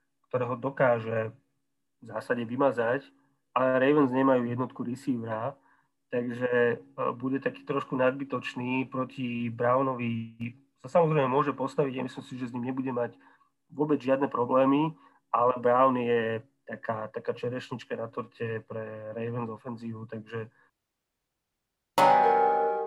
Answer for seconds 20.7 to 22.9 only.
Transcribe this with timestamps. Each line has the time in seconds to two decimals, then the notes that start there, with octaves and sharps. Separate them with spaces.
21.98 D#3 F#3 G3 B3 D4 G#5
22.23 A#4